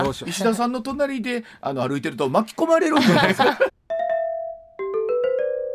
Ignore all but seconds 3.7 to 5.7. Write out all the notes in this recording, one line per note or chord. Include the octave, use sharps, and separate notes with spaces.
E5
F5
E5
G4
A4
B4
C5
D5